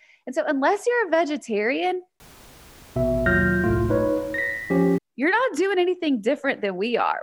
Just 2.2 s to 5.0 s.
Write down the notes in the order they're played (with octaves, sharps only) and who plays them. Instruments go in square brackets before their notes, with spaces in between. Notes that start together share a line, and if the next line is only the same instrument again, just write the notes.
[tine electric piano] A1 B2 E5
D#2 F#3 F4 F6 G6 A#6
G1 C2 A2 A3 F4
D#4 B4 C#5
A#6 B6
F3 C#4 G4